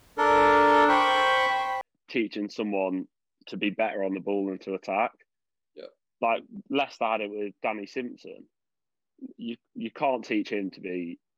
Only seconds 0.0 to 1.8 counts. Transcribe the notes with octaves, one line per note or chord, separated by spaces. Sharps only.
D4 A4 A#4
C5 G5 B5 C#6